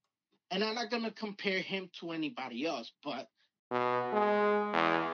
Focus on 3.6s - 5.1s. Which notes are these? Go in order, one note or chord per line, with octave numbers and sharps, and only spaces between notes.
B2
G#3
E2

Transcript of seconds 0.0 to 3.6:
and I'm not gonna compare him to anybody else, but